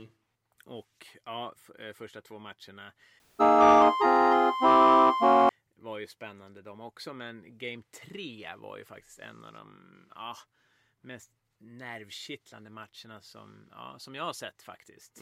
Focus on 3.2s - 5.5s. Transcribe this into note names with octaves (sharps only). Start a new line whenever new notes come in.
A#3 D#4 G#4 E6
D6
C6
C4 F4 G#4 A#5
C6
C4 E4 G4
A#3 C#4 F#4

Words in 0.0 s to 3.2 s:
Mm. Och ja, eh, första två matcherna